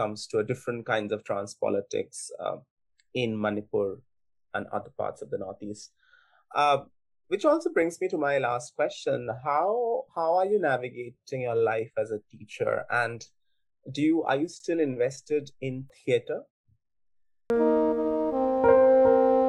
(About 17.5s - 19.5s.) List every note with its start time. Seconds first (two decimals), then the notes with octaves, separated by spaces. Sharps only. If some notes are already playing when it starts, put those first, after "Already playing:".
Already playing: A#3
17.58 D#4
17.95 D#4
18.33 C4
18.64 A#4
18.68 C5
19.05 A#4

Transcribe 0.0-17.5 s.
comes to different kinds of trans politics um, in Manipur and other parts of the Northeast. Uh, which also brings me to my last question. How how are you navigating your life as a teacher? And do you are you still invested in theater?